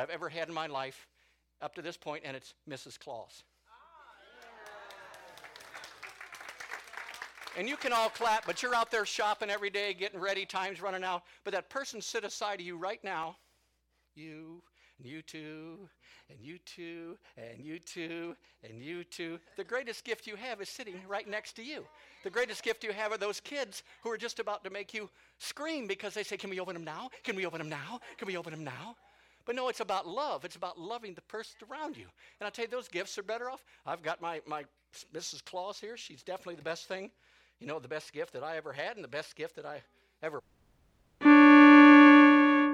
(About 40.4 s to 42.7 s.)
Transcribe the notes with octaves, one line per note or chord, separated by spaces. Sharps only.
D4 C#5